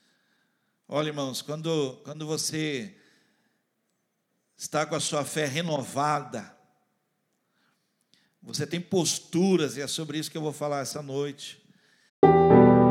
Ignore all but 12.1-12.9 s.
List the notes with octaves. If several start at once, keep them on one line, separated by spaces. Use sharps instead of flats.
E2 G4
B2 G3 B3 A4